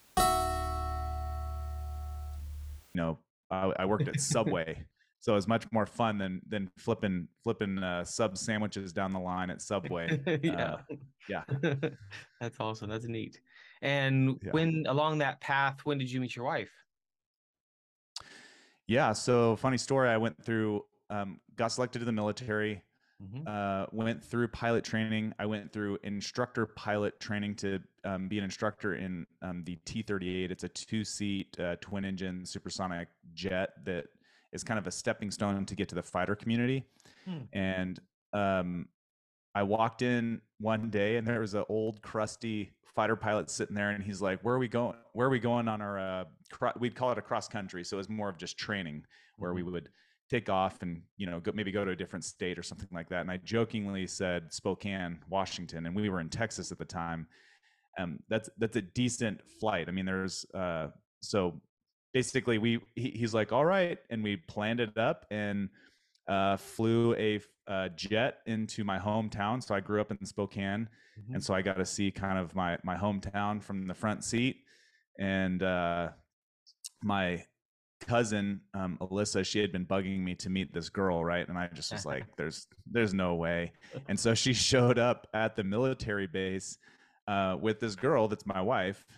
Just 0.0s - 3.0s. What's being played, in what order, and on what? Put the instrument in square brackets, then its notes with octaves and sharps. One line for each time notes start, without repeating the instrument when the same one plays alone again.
[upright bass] D1 D#4 [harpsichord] F#4 E5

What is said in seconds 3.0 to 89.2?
know. I, I worked at Subway so it's much more fun than than flipping flipping uh, sub sandwiches down the line at Subway. yeah, uh, yeah, that's awesome. That's neat. And yeah. when along that path, when did you meet your wife? Yeah, so funny story. I went through, um, got selected to the military. Mm-hmm. Uh, went through pilot training. I went through instructor pilot training to um, be an instructor in um, the T 38. It's a two seat uh, twin engine supersonic jet that is kind of a stepping stone to get to the fighter community. Hmm. And um, I walked in one day and there was an old crusty fighter pilot sitting there and he's like, where are we going? Where are we going on our, uh, cro-? we'd call it a cross country. So it was more of just training where we mm-hmm. would take off and, you know, go, maybe go to a different state or something like that. And I jokingly said Spokane, Washington. And we were in Texas at the time. Um, that's, that's a decent flight. I mean, there's, uh, so basically we he, he's like all right and we planned it up and uh, flew a uh, jet into my hometown. So i grew up in spokane mm-hmm. and so i got to see kind of my my hometown from the front seat. And uh, my cousin um, alyssa she had been bugging me to meet this girl right? And i just was like there's there's no way. And so she showed up at the military base uh, with this girl that's my wife.